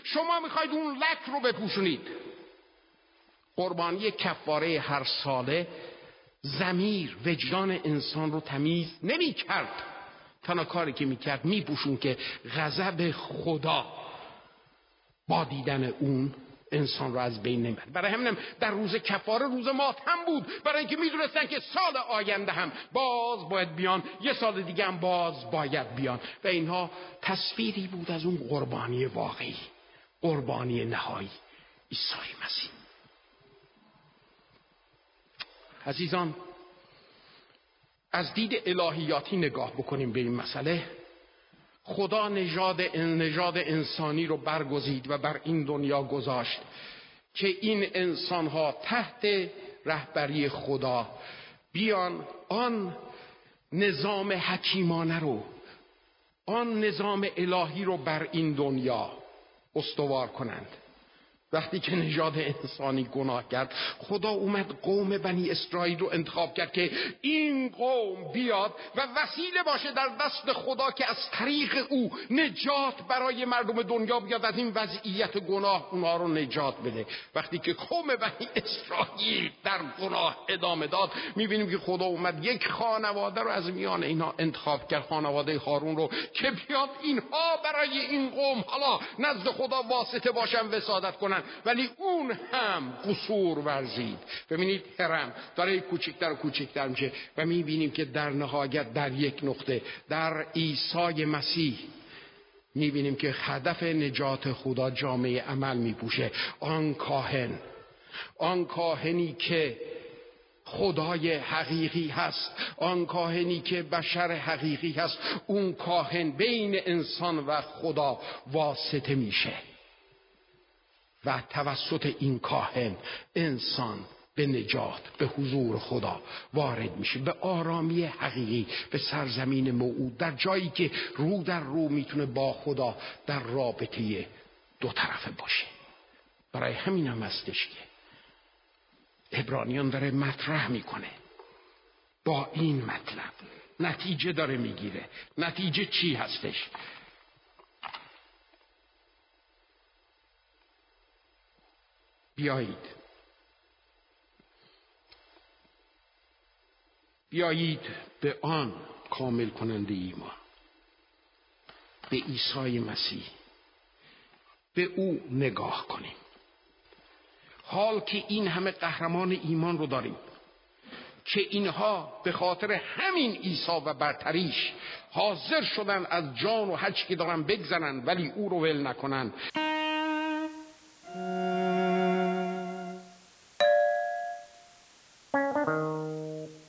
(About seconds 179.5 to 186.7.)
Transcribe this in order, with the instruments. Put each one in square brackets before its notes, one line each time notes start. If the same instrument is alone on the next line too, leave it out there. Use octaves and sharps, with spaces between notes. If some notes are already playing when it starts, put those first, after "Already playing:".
[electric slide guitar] D#4
[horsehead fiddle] F#3 F5
[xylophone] D5 [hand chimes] F5 G#6
[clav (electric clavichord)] C#4
D4
D#3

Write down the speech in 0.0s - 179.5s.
شما می‌خواید اون لک رو بپوشونید. قربانی کفاره هر ساله زمیر وجدان انسان رو تمیز نمی‌کرد. تنها کاری که می‌کرد میپوشون که غضب خدا با دیدن اون انسان رو از بین نمی‌بره. برای همینم در روز کفاره روز ماتم بود. برای اینکه می‌دونستن که سال آینده هم. باز باید بیان. یه سال دیگه هم باز باید بیان. و اینها تصویری بود از اون قربانی واقعی. قربانی نهایی عیسی مسیح. عزیزان از دید الهیاتی نگاه بکنیم به این مسئله. خدا نژاد نژاد انسانی رو برگزید و بر این دنیا گذاشت که این انسان ها تحت رهبری خدا بیان آن نظام حکیمانه رو آن نظام الهی رو بر این دنیا استوار کنند. وقتی که نژاد انسانی گناه کرد خدا اومد قوم بنی اسرائیل رو انتخاب کرد که این قوم بیاد و وسیله باشه در دست خدا که از طریق او نجات برای مردم دنیا بیاد از این وضعیت گناه اونها رو نجات بده. وقتی که قوم بنی اسرائیل در گناه ادامه داد می‌بینیم که خدا اومد یک خانواده رو از میان اینها انتخاب کرد. خانواده هارون رو که بیاد اینها برای این قوم حالا نزد خدا واسطه باشن وسادت کنن. ولی اون هم قصور ورزید. ببینید هرم داره کوچکتر و کوچکتر میشه و می‌بینیم که در نهایت در یک نقطه در عیسی مسیح می‌بینیم که هدف نجات خدا جامعه عمل میپوشه. آن کاهن آن کاهنی که خدای حقیقی هست آن کاهنی که بشر حقیقی هست اون کاهن بین انسان و خدا واسطه میشه. و توسط این کاهن انسان به نجات به حضور خدا وارد میشه به آرامی حقیقی به سرزمین موعود در جایی که رو در رو می‌تونه با خدا در رابطه دو طرفه باشه. برای همین هم هستش که ابرانیان داره مطرح می‌کنه. با این مطلب نتیجه داره می‌گیره. نتیجه چی هستش؟ بیایید. بیایید به آن کامل کننده ایمان به عیسی مسیح. به او نگاه کنیم. حال که این همه قهرمان ایمان رو داریم. که اینها به خاطر همین عیسی و برتریش حاضر شدن از جان و حج که دارن بگذنن ولی او رو ول نکنن.